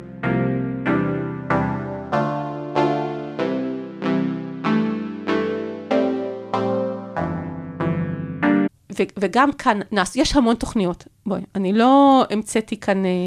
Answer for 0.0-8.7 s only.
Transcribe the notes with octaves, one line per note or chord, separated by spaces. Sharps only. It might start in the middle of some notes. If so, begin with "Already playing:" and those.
Already playing: C2 F3
C2 C3 F3 A#3
E2 C3 E3 G3 D4
E2 C3 E3 G3 D4
D2 D3 A3 D4 F4
D2 D3 A3 D4 F4
C2 C3 E3
C2 C3 E3
G2 E3 A3
G2 E3 A3
A2 G3 C4
A2 G3 C4
G1 F2 E3
G1 F2 E3
D3 G3 A#3 D4